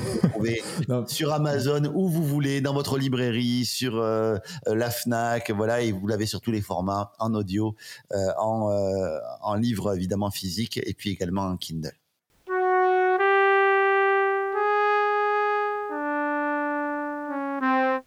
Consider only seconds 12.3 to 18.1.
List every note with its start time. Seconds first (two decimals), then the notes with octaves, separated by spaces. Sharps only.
12.50 F#4
13.18 G4
14.55 G#4
15.91 D4
17.27 C#4
17.61 C4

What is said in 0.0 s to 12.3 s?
Vous pouvez sur Amazon où vous voulez, dans votre librairie, sur la Fnac, voilà, et vous l'avez sur tous les formats, en audio, en en livre évidemment physique, et puis également en Kindle.